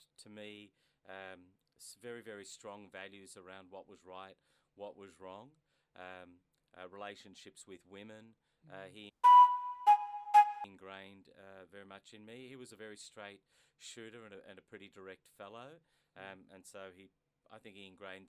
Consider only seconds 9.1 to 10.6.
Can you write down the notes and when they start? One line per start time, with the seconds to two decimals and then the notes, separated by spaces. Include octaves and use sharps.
9.24 B5
9.87 G#5
10.34 G#5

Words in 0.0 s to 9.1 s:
to me um, very, very strong values around what was right, what was wrong, um, uh, relationships with women. Uh, he